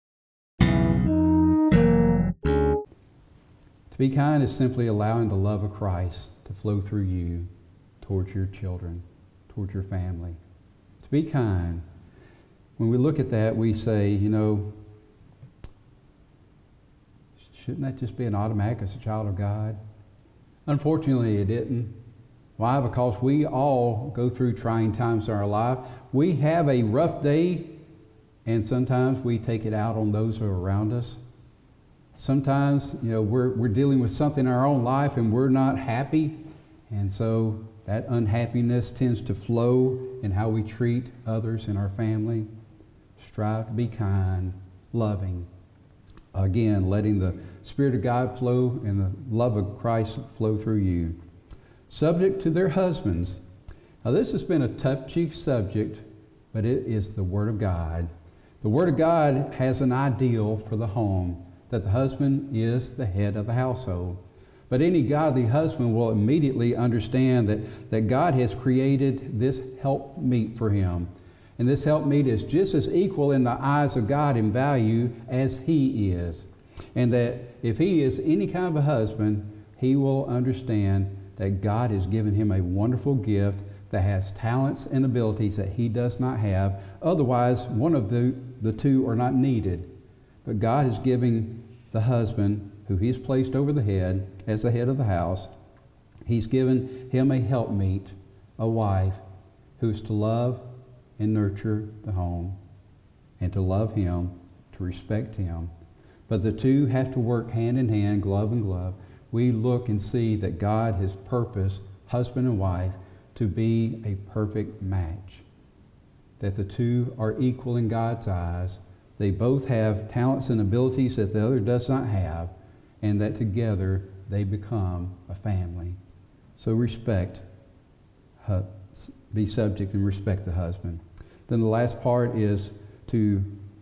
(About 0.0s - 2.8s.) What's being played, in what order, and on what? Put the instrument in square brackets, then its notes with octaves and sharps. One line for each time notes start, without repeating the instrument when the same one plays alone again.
[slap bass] B1 F2 C#3 [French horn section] E3
[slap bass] F2 [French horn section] D#4
[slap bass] F1 E3 F#3 [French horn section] A#3
[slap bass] D2 [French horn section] C#4 D4 G#4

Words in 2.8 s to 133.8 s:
To be kind is simply allowing the love of Christ to flow through you towards your children, towards your family. To be kind. When we look at that, we say, you know, shouldn't that just be an automatic as a child of God? Unfortunately, it didn't. Why? Because we all go through trying times in our life. We have a rough day, and sometimes we take it out on those who are around us. Sometimes, you know, we're, we're dealing with something in our own life and we're not happy, and so that unhappiness tends to flow in how we treat others in our family. Strive to be kind, loving. Again, letting the Spirit of God flow and the love of Christ flow through you. Subject to their husbands. Now, this has been a tough touchy subject, but it is the Word of God. The Word of God has an ideal for the home that the husband is the head of the household. But any godly husband will immediately understand that, that God has created this helpmeet for him. And this helpmeet is just as equal in the eyes of God in value as he is. And that if he is any kind of a husband, he will understand that God has given him a wonderful gift that has talents and abilities that he does not have. Otherwise, one of the, the two are not needed. But God is giving the husband, who he's placed over the head as the head of the house, he's given him a helpmeet, a wife, who is to love and nurture the home, and to love him, to respect him, but the two have to work hand in hand, glove in glove. We look and see that God has purposed husband and wife to be a perfect match. That the two are equal in God's eyes. They both have talents and abilities that the other does not have, and that together they become a family. So respect, be subject and respect the husband. Then the last part is to